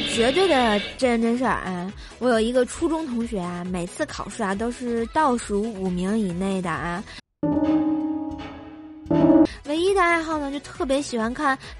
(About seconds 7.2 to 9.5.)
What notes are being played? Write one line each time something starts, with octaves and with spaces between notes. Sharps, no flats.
D4
C#4 D#4
D4 E4
C#4 D#4